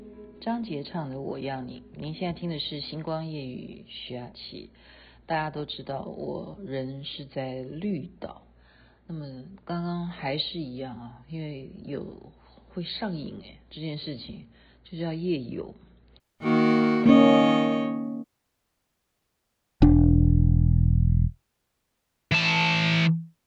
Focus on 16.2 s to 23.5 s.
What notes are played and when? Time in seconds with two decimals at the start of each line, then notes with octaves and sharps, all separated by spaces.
16.42 D#3 A#3 F#4
17.06 D#3 A#3 C#4 C#5 D#5
19.82 E1 D4
22.32 E3 A5